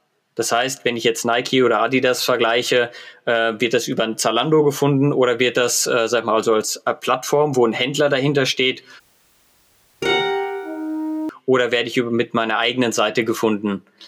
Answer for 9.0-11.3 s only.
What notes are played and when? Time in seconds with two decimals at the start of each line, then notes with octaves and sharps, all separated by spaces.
10.02 G4 A#4 F#5
10.65 D#4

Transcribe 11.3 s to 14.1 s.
oder werde ich über, mit meiner eigenen Seite gefunden?